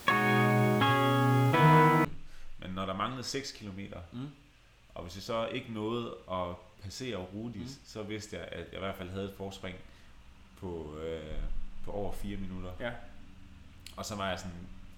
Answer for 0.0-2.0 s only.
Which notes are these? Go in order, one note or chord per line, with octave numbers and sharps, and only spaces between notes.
B2 G#3 D#4 F#4 C#5
B2 C#4 G#4 C#5
D#3 E3 B3 E4 B4